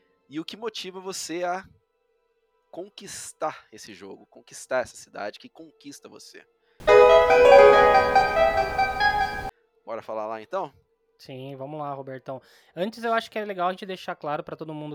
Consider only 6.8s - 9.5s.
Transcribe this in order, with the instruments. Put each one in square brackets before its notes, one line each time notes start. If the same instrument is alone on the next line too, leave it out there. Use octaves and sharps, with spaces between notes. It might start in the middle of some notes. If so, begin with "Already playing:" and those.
[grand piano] G#4 B4 [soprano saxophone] D#5
[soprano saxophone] E5
[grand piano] B4 [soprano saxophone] G5
[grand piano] C#5
[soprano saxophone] G5
[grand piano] G#4 B4
[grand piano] B4 D#5 [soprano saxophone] G#5
[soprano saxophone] G5
G5
E5
G5
G5
G#5
G5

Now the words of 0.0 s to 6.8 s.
e o que motiva você a conquistar esse jogo, conquistar essa cidade que conquista você.